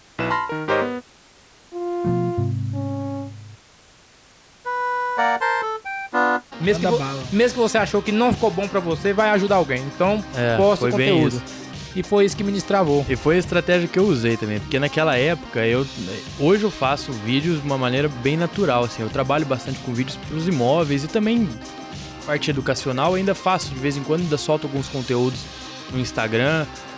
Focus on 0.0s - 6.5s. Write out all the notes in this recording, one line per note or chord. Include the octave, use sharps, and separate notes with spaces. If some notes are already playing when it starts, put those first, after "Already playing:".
B1 E4 B4 E7
A5 B5 C6 F6 A#6
D#3 A#4
G#2 G4 A#4 C5 C#5 D#5
B3
F4
B2 F3 A3
G#2 C3
C#4
B4
A#3 A#4 D5 F#5
A#4 C5 A5 C6
A4
G5
B3 D4 F4